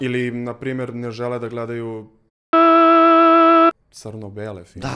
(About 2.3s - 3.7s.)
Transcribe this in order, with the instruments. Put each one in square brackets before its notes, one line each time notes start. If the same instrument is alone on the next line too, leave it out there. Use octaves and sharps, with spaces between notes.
[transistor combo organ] E4